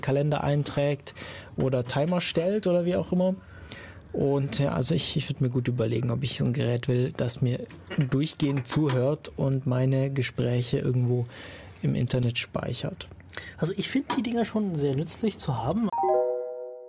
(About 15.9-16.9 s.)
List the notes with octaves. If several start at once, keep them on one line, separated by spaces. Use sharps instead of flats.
A#5
G5
F#4
D#5
B4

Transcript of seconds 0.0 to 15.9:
Kalender einträgt oder Timer stellt oder wie auch immer. Und ja, also ich, ich würde mir gut überlegen, ob ich so ein Gerät will, das mir durchgehend zuhört und meine Gespräche irgendwo im Internet speichert. Also ich finde die Dinger schon sehr nützlich zu haben,